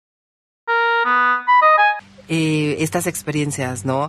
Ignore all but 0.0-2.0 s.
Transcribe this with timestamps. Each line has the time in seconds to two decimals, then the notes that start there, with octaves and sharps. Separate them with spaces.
0.68 A#4
1.05 B3
1.48 B5
1.61 D#5
1.78 G#5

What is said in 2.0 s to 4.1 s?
eh, estas experiencias, ¿no?